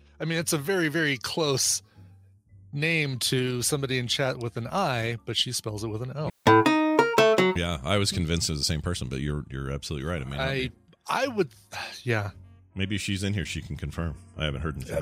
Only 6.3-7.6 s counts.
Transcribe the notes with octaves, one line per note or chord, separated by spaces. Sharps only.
A2
D#4
A#4
A3
F#3